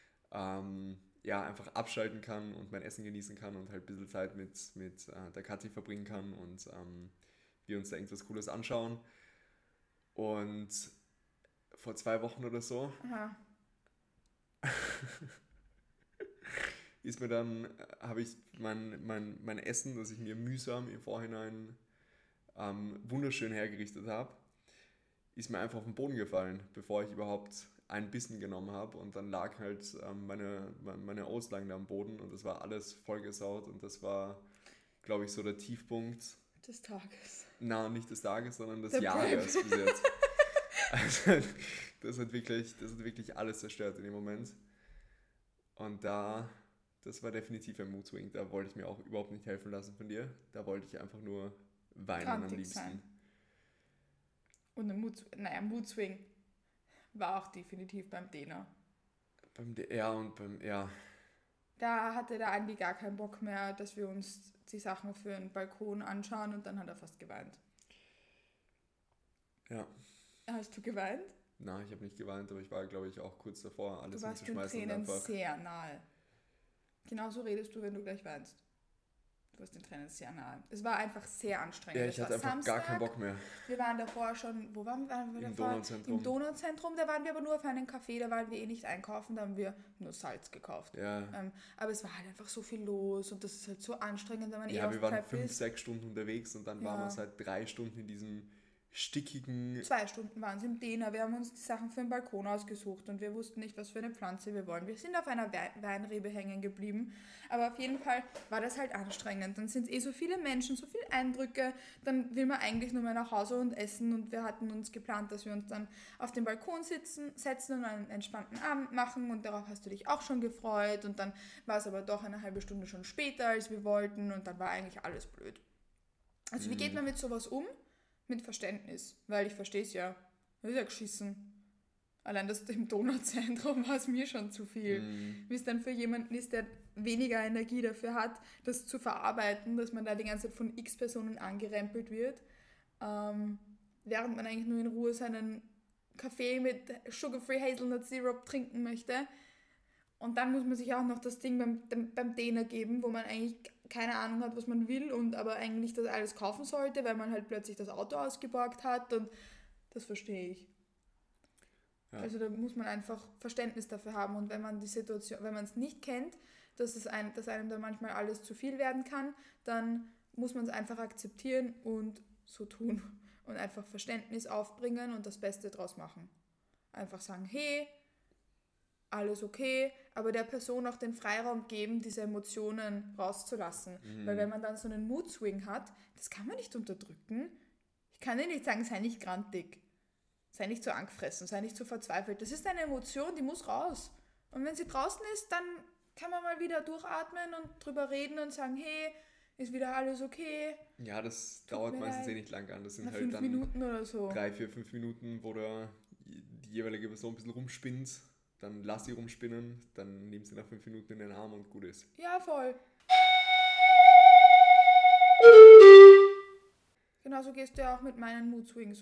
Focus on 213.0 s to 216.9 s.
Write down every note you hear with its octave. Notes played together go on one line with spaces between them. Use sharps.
F#5
A#4
A4
G4